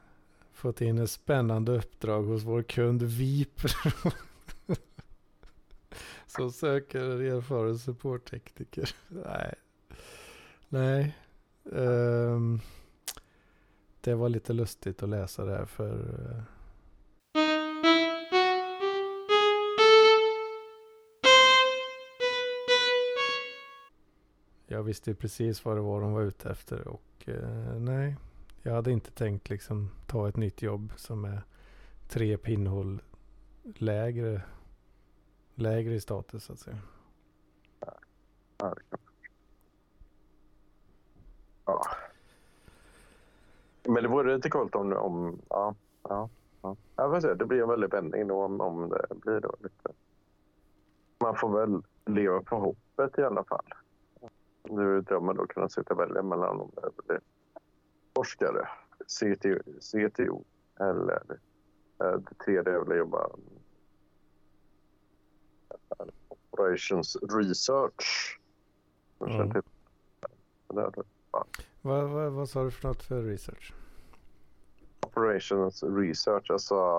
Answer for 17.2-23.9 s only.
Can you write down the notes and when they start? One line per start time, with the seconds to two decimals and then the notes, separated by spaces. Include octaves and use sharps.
17.36 D#4
17.84 E4
18.33 F#4
18.81 G4
19.30 G#4
19.78 A4
21.24 C5
22.21 B4
22.69 B4
23.17 C#5